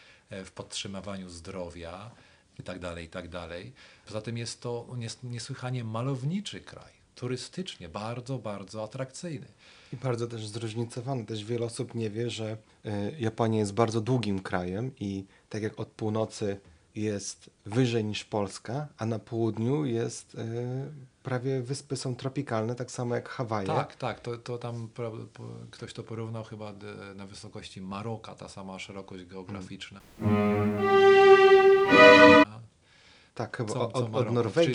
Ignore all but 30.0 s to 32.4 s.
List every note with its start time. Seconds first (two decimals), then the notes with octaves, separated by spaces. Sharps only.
30.23 G#2
30.80 G4
31.89 D4 B4 D#5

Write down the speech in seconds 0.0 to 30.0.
w podtrzymywaniu zdrowia i tak dalej, i tak. Poza tym jest to niesłychanie malowniczy kraj turystycznie bardzo, bardzo atrakcyjny. I bardzo też zróżnicowany. Też wiele osób nie wie, że e, Japonia jest bardzo długim krajem i tak jak od północy jest wyżej niż Polska, a na południu jest e, prawie wyspy są tropikalne, tak samo jak Hawaje. Tak, tak, to, to tam ktoś to porównał chyba na wysokości Maroka, ta sama szerokość geograficzna.